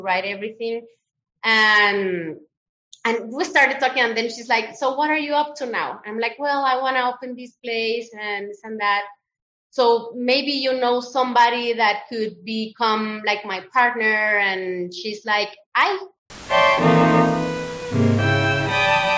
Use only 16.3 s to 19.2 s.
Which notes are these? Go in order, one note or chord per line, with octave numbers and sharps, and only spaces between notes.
C#5 D5 E5 G5 A5 C6
A#2 D#3 E3 A3 C4 D#4
B4
G#2 C3 G#3 A#3
C#3 E4 G5 E6
D5 G5 A5 B5 D#6